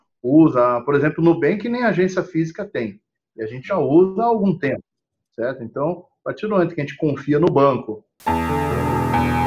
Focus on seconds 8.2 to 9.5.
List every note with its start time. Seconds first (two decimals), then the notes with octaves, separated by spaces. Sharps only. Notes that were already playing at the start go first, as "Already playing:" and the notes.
8.26 E2 A5
8.49 D3
8.70 E1
8.92 E1
9.13 E2